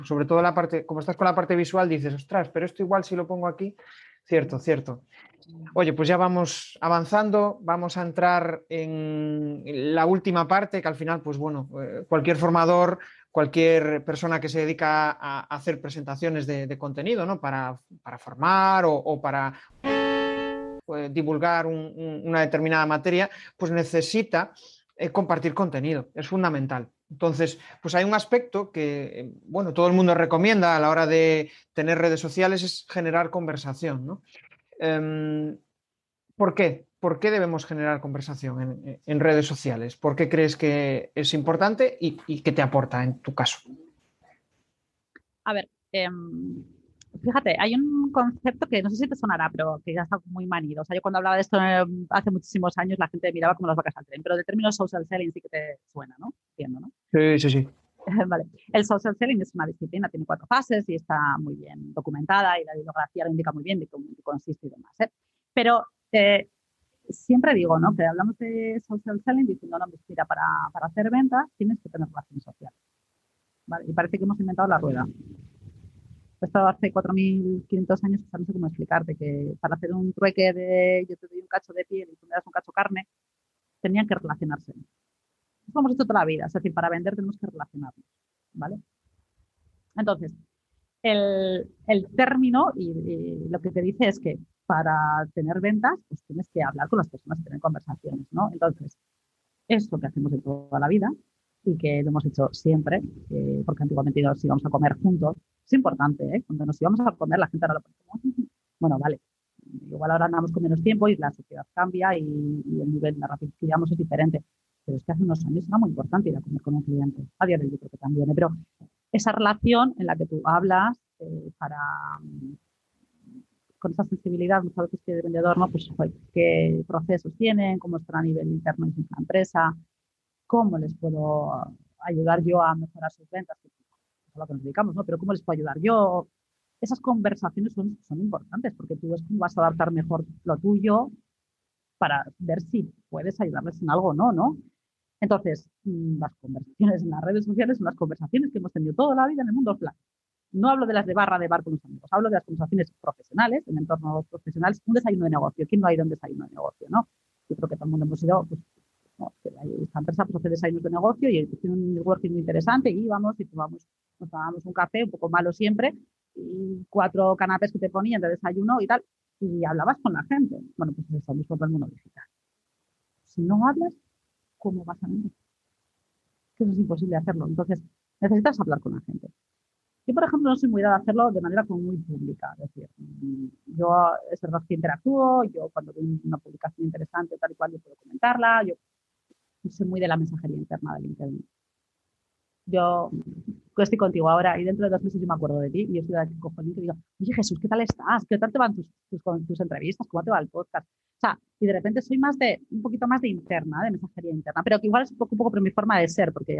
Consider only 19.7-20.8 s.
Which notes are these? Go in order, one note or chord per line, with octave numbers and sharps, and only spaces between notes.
C#4 A4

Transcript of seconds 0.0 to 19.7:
Sobre todo la parte, como estás con la parte visual, dices, ostras, pero esto igual si lo pongo aquí. Cierto, cierto. Oye, pues ya vamos avanzando, vamos a entrar en la última parte, que al final, pues bueno, eh, cualquier formador, cualquier persona que se dedica a hacer presentaciones de, contenido, ¿no? Para, formar o, para